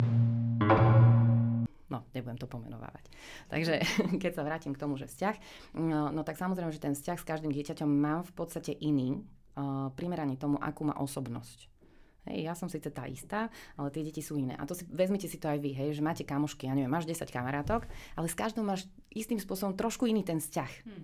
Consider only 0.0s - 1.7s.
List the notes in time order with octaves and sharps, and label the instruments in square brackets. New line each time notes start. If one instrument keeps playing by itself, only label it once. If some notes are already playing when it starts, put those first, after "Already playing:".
Already playing: [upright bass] A#2
G#2
A2
A#2